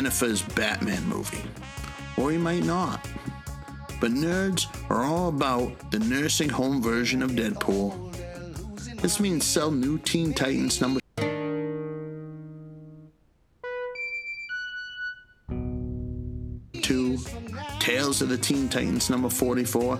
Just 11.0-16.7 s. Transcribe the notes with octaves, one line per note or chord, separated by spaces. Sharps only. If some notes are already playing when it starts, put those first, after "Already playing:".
D#3 D4
B4
D7
F#6
D1 B1 B2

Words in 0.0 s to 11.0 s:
Affleck's Batman movie, or he might not. But nerds are all about the nursing home version of Deadpool. This means sell new Teen Titans number